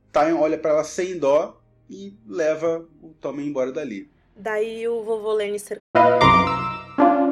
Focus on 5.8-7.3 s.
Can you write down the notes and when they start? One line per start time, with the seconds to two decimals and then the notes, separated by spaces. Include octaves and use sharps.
5.95 A#2 E4 B4 D#5 F5
6.21 C2 F#2 C3 A#5 C6 D6
6.47 E6
6.98 C#4 D4 F4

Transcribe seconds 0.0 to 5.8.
Tain olha para ela sem dó e leva o Tommen embora dali. Daí o vovô Lannister